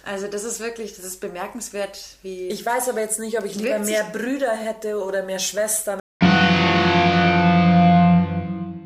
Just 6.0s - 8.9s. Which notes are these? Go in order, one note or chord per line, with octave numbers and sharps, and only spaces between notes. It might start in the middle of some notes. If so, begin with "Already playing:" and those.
F#2 E3 F3 F#5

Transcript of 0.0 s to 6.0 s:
Also das ist wirklich, das ist bemerkenswert, wie... Ich weiß aber jetzt nicht, ob ich lieber mehr Brüder hätte oder mehr Schwestern.